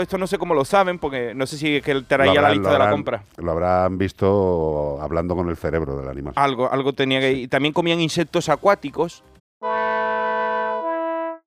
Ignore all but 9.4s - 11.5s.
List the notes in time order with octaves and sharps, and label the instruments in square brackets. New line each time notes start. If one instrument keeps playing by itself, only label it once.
[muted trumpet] A3 [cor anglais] B4
[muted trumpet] E4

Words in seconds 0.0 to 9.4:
Esto no sé cómo lo saben, porque no sé si es que él traía la lista de la compra. Lo habrán visto hablando con el cerebro del animal. Algo, algo tenía que y También comían insectos acuáticos,